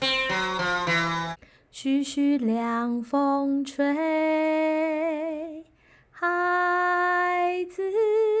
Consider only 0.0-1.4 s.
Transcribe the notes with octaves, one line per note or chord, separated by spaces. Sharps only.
C4
F#3
F3
E3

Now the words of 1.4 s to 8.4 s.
徐徐凉风吹，孩子